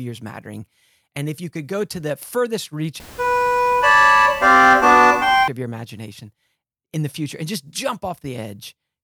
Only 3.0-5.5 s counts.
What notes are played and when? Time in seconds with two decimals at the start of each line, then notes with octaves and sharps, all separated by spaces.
3.19 B4
3.83 C#5 D5 A5 B5
4.42 C4 G4 C5 D5 F5
4.82 B3 D4 F#4 A5 D6
5.22 G5 C6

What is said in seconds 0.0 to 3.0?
years mattering, and if you could go to the furthest reach